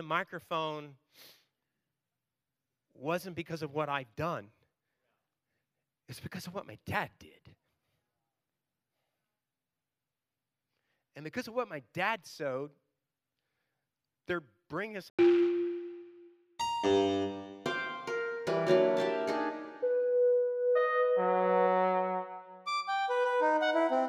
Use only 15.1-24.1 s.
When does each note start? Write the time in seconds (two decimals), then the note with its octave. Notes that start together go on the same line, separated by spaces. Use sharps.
15.19 F4
16.60 A#5
16.84 G2
17.66 C5 F5 G5 D6
18.07 A#4
18.47 E3 G3 B4
18.67 F#3 A#3 D4 E4
18.97 A#3 G4 E5 A5
19.27 D4 D#4 G#4
19.82 B4
20.76 D#5
21.19 F#3
22.67 D6
22.88 G5
23.09 B4
23.25 B4
23.41 D#4
23.62 F#5
23.74 E4
23.91 C4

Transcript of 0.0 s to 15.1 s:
microphone wasn't because of what I've done, it's because of what my dad did. And because of what my dad sowed, they're bringing us